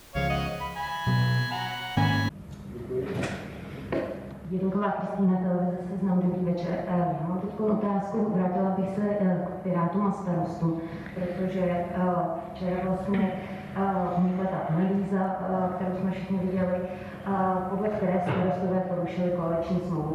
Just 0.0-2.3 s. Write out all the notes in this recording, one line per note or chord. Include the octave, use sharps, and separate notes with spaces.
C#2 C#3 F3 C#5 F5
D#5 F#5
B5
G#5 B5
B2 F#3 B3
F#5 A#5
G#2 D#3 A#3 C#4 G#5 B5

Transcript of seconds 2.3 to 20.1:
Děkuji. Jirunková Kristýna, televize Seznam, dobrý večer. Eh, já mám teď otázku, vrátila bych se eh, k Pirátům a starostu, protože eh, včera vlastně unikla ta analýza, kterou jsme všichni viděli, podle které starostové porušili koaliční smlouvu.